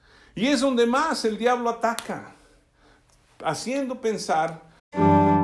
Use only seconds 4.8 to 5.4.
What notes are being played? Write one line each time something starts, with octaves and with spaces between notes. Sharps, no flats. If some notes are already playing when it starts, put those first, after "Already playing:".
F#2 E3 G3 D4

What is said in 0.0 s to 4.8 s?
Y es donde más el diablo ataca, haciendo pensar